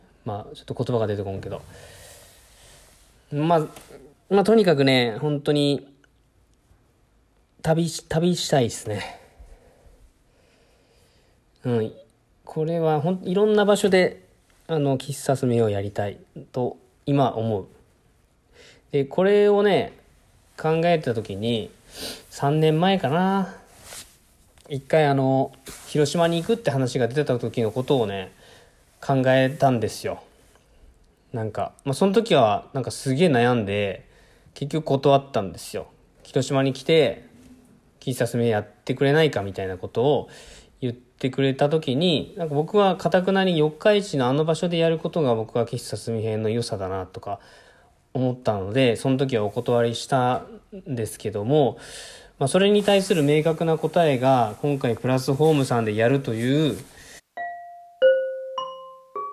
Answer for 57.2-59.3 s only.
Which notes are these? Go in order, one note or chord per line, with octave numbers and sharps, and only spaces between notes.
F5
C5
C6
G#4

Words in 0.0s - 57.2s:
まあ、ちょっと言葉が出てこんけど。まあ、まあ、とにかくね、本当に、旅し、旅したいですね。うん。これはほんいろんな場所であの喫茶すめをやりたいと今思う。で、これをね、考えた時に 3年前かな。一回あの、広島に行くって話が出てた時のことをね、考えたんですよ。なんか、まあ、その時はなんかすげえ悩んで、結局断ったんですよ。広島に来て、喫茶すめやってくれないかみたいなことを言ってくれた時に、なんか僕はかたくなに四日市のあの場所でやることが僕は喫茶すみ編の良さだなとか思ったので、その時はお断りしたんですけども、まあそれに対する明確な答えが今回プラスホームさんでやるという